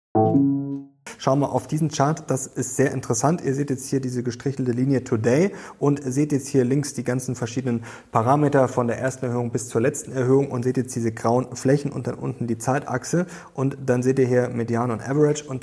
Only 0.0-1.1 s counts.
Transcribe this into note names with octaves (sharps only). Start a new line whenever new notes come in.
A2
E3
C#3